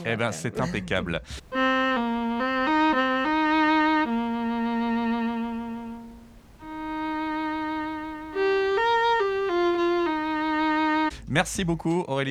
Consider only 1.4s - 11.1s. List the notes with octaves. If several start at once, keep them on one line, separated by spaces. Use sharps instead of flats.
C4
A#3
C4
D#4
C4
D#4
A#3
D#4
G4
A#4
G4
F4
F4
D#4